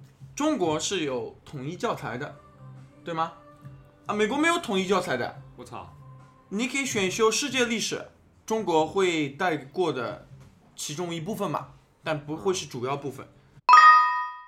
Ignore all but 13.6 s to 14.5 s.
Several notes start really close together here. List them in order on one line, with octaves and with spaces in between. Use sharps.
B5 D#6 A#6